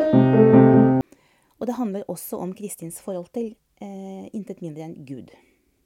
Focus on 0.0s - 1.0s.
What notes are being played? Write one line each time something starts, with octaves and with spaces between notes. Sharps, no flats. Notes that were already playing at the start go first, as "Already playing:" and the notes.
Already playing: D#4
C3
A3
C3
C3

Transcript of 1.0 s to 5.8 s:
Og det handler også om Kristins forhold til intet mindre enn Gud.